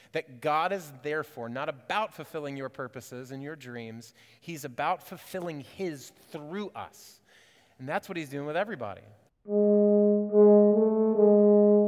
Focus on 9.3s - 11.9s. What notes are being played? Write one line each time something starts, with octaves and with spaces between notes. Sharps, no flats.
G#3
G#3
A3
G#3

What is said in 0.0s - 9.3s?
that God is therefore not about fulfilling your purposes and your dreams, He's about fulfilling His through us. And that's what He's doing with everybody,